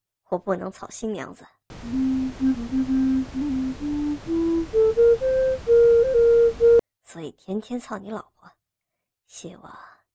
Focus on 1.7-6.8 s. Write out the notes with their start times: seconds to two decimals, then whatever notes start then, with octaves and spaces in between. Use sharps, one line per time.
1.82 A#3
1.92 C4
2.39 C4
2.54 A#3
2.70 C4
2.86 C4
3.33 C4
3.40 D4
3.49 C4
3.79 D4
4.26 E4
4.73 A4
4.96 A#4
5.20 C5
5.67 A#4
6.02 C5
6.13 A#4
6.60 A#4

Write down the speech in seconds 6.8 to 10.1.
所以天天操你老婆。希望